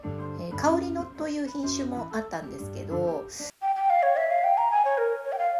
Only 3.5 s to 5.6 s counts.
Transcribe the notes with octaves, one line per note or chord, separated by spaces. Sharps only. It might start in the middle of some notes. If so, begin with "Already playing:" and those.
G5
G5
F5
C#5
E5
F5
G5
A#5
G#5
C#5
A#4
C#5
G5
F5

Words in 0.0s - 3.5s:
え、香りのという品種もあったんですけど